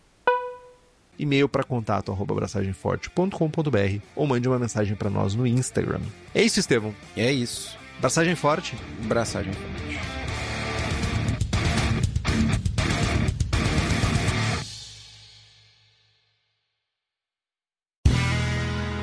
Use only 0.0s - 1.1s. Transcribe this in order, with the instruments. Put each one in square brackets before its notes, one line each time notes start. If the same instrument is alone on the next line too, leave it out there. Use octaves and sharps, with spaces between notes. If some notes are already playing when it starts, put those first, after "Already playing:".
[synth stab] B4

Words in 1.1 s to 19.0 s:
E-mail para contato abraçagemforte.com.br ou mande uma mensagem para nós no Instagram. É isso, Estevão. É isso. Braçagem forte. Braçagem forte.